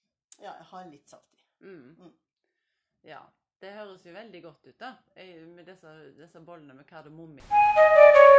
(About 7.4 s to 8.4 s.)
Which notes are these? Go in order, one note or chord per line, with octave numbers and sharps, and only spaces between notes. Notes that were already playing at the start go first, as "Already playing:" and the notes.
G#5
D#5
D5
C#5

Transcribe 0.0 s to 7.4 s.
Ja, jeg har litt salt i. Mm. Mm. Ja. Det høres jo veldig godt ut, da. Med disse, disse bollene med kardemomme